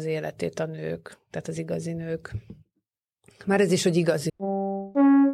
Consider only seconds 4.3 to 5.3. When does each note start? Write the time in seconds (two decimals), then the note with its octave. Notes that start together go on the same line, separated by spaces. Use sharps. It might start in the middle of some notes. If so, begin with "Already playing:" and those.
4.40 G3
4.95 C#4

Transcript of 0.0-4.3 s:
életét a nők, tehát az igazi nők, már ez is, hogy igazi